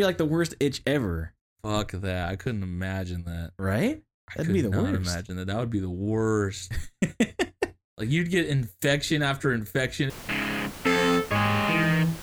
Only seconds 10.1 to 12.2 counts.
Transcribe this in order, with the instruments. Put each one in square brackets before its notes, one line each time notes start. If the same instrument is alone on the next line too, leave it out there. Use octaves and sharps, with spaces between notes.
[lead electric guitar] G#2 C#3
[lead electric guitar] F2 [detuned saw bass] C4 [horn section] A4
[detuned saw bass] G#2 [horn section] G#3 [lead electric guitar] G4 C#5
[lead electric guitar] D#3 [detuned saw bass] E3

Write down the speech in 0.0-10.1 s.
be like the worst itch ever, Fuck that. I couldn't imagine that. right? I That'd could be the not worst. imagine that. That would be the worst. like you'd get infection after infection.